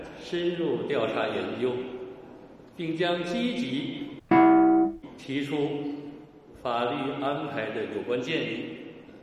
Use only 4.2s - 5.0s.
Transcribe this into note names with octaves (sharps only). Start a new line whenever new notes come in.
G3 E4 F#5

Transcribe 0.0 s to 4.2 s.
深入调查研究，并将积极